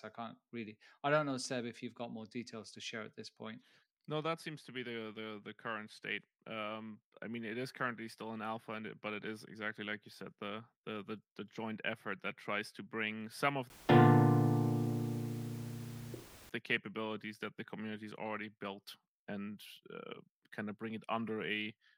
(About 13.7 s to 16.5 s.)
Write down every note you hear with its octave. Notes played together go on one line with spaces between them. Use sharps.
A#2 D3 B3 D4 F4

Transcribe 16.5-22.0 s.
the capabilities that the community's already built and uh, kind of bring it under a